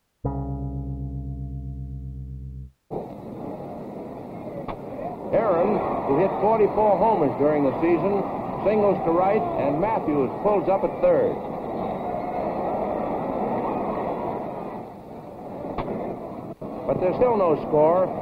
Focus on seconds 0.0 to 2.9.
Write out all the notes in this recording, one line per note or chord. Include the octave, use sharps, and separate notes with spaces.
C2 C#3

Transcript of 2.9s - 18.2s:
Aaron, who hit 44 homers during the season, singles to right, and Mathews pulls up at third. But there's still no score